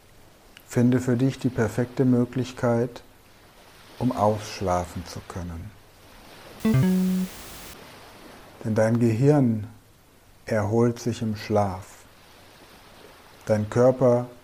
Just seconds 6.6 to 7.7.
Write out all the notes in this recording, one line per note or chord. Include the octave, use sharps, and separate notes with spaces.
A3
C3
F#3